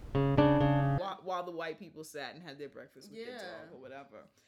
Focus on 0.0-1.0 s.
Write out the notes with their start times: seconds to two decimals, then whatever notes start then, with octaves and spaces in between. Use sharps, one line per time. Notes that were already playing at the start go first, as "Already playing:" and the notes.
0.15 C#3
0.37 C#3 D4
0.60 C#3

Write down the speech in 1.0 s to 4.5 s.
While, while the white people sat and had their breakfast with their dog or whatever,